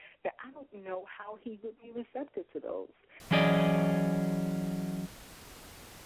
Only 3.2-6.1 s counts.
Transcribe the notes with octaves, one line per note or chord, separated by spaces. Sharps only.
E3 F#3 C#4 G#4 D5 D#5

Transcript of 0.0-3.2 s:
that I don't know how he would be receptive to those.